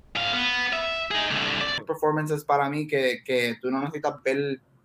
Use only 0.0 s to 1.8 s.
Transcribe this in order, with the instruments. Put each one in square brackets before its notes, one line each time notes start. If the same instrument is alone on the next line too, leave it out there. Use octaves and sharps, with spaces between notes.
[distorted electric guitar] A2 F5
B3
E5
D#4 G#4
C2 D3
D5